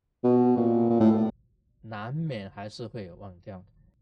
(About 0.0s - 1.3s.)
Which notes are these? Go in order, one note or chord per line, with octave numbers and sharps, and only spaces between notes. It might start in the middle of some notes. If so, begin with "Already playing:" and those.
B2
A#2
A#2
A2